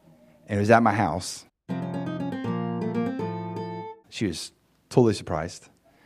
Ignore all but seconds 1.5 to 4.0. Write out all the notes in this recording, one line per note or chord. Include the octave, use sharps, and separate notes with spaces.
F2 C3 F3 C4
C#4
C#4
D#4
C#4
C4
A#2 F3 A#3
A3
A#3
C4
A2 F3 A4
A4